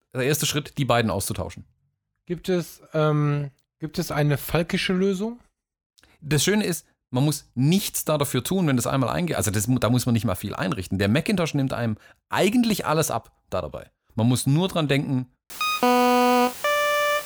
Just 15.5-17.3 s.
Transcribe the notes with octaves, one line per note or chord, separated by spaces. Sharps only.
D#6
B3
D5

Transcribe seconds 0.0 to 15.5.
der erste Schritt, die beiden auszutauschen. Gibt es, ähm, gibt es eine falkische Lösung? Das Schöne ist, man muss nichts da dafür tun, wenn das einmal eingeht. Also das, da muss man nicht mal viel einrichten. Der Macintosh nimmt einem eigentlich alles ab da dabei. Man muss nur dran denken,